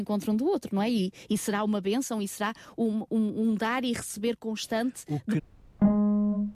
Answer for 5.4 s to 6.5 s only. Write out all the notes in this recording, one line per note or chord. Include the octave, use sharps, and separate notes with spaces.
G#3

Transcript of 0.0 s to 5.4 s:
encontro um do outro, não é? E, e será uma bênção e será um, um, um dar e receber constante de